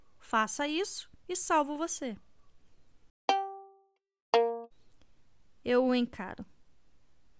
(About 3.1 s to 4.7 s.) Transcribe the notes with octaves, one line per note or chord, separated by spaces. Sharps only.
G4
A#3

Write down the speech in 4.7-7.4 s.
Eu o encaro.